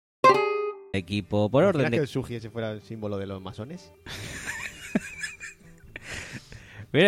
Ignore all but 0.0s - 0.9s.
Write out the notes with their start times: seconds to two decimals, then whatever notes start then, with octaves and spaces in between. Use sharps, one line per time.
0.24 C5
0.29 G4
0.34 G#4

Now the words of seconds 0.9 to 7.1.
equipo, por orden ¿Imaginas que de. el suji ese fuera el símbolo de los masones? Primer